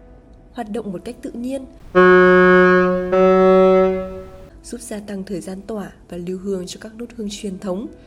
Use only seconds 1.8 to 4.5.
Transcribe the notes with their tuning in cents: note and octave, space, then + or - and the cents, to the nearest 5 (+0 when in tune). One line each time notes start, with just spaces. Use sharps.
F#3 -25
F#3 +25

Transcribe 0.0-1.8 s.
Hoạt động một cách tự nhiên